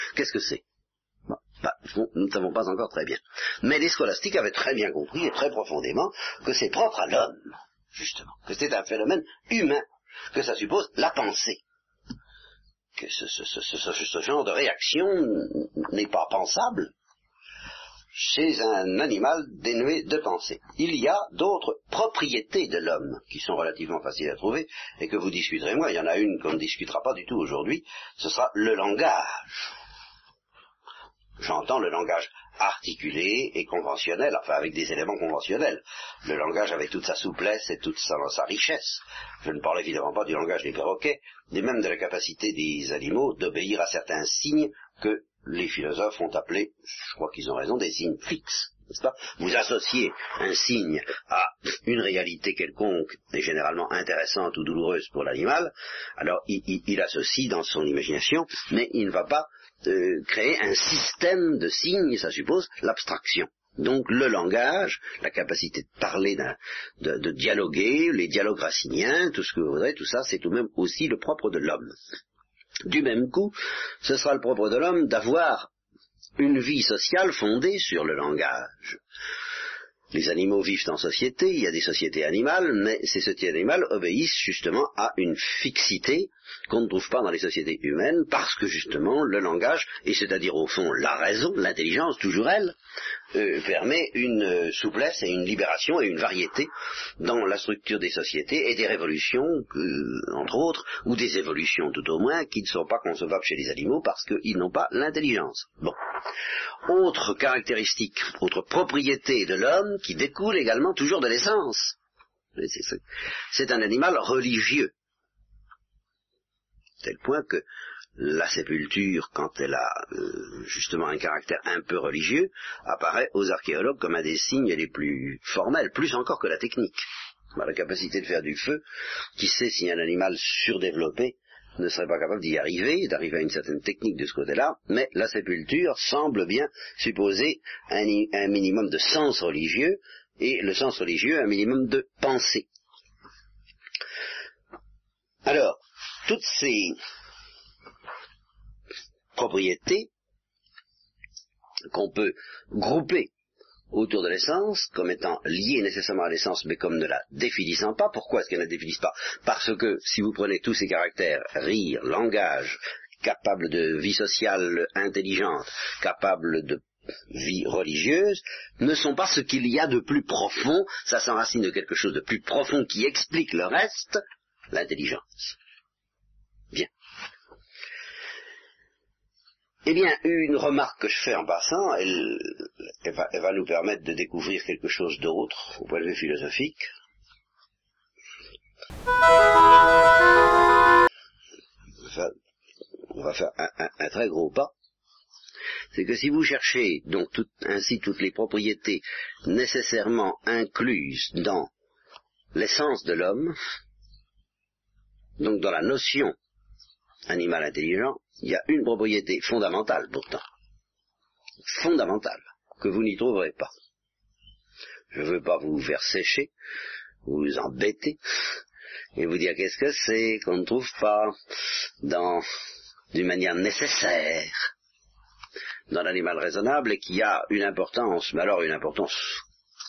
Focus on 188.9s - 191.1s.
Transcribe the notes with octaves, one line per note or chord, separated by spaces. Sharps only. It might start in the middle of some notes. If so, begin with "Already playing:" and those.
B4
E5
G#4
E4
B4
E5
B4
F4
G#4
F4
B4
F4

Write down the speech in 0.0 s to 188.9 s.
Qu'est-ce que c'est? Bah, nous ne savons pas encore très bien. Mais les scolastiques avaient très bien compris et très profondément que c'est propre à l'homme, justement, que c'est un phénomène humain, que ça suppose la pensée que ce, ce, genre de réaction n'est pas pensable chez un animal dénué de pensée. Il y a d'autres propriétés de l'homme qui sont relativement faciles à trouver et que vous discuterez moi. Il y en a une qu'on ne discutera pas du tout aujourd'hui. Ce sera le langage. J'entends le langage articulé et conventionnel, enfin avec des éléments conventionnels. Le langage avec toute sa souplesse et toute sa, richesse. Je ne parle évidemment pas du langage des perroquets, ni même de la capacité des animaux d'obéir à certains signes que les philosophes ont appelés, je crois qu'ils ont raison, des signes fixes. Pas? Vous associez un signe à une réalité quelconque et généralement intéressante ou douloureuse pour l'animal, alors il, associe dans son imagination, mais il ne va pas de créer un système de signes, ça suppose l'abstraction. Donc le langage, la capacité de parler, de, de, dialoguer, les dialogues raciniens, tout ce que vous voudrez, tout ça, c'est tout de même aussi le propre de l'homme. Du même coup, ce sera le propre de l'homme d'avoir une vie sociale fondée sur le langage. Les animaux vivent en société, il y a des sociétés animales, mais ces sociétés animales obéissent justement à une fixité qu'on ne trouve pas dans les sociétés humaines, parce que justement le langage, et c'est-à-dire au fond la raison, l'intelligence, toujours elle, euh, permet une euh, souplesse et une libération et une variété dans la structure des sociétés et des révolutions, entre autres, ou des évolutions tout au moins, qui ne sont pas concevables chez les animaux parce qu'ils n'ont pas l'intelligence. Bon. Autre caractéristique, autre propriété de l'homme qui découle également toujours de l'essence. C'est un animal religieux. Tel point que la sépulture, quand elle a euh, justement un caractère un peu religieux, apparaît aux archéologues comme un des signes les plus formels, plus encore que la technique. La capacité de faire du feu, qui sait si un animal surdéveloppé ne serait pas capable d'y arriver, d'arriver à une certaine technique de ce côté-là, mais la sépulture semble bien supposer un, un minimum de sens religieux, et le sens religieux un minimum de pensée. Alors, toutes ces propriétés qu'on peut grouper autour de l'essence comme étant liées nécessairement à l'essence mais comme ne la définissant pas. Pourquoi est-ce qu'elle ne la définissent pas? Parce que si vous prenez tous ces caractères, rire, langage, capable de vie sociale intelligente, capable de vie religieuse, ne sont pas ce qu'il y a de plus profond, ça s'enracine de quelque chose de plus profond qui explique le reste, l'intelligence. Bien. Eh bien, une remarque que je fais en passant, elle, va, nous permettre de découvrir quelque chose d'autre au point de vue philosophique.